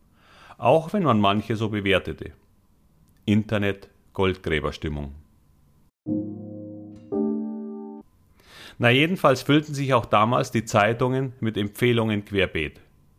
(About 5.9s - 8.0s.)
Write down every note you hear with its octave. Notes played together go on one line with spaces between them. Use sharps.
G#2 F3 A#3 D#4
A3 D4 G4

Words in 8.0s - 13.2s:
Na jedenfalls füllten sich auch damals die Zeitungen mit Empfehlungen querbeet.